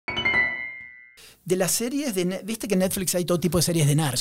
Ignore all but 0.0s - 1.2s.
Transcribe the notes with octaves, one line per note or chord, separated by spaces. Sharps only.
C#7
F#7
C7
B6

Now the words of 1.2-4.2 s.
de las series de, viste que en Netflix hay todo tipo de series de narcos.